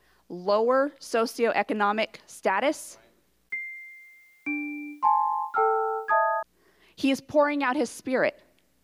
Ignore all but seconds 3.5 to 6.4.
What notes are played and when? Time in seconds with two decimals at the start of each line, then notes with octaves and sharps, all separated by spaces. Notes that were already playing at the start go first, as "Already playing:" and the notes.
3.52 C7
4.46 D4 D7
5.03 G#5 A5 C6
5.54 A4 G5 A5 E6 F6
6.08 D#5 E5 A5 D#6 G#6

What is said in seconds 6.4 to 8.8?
He is pouring out his spirit.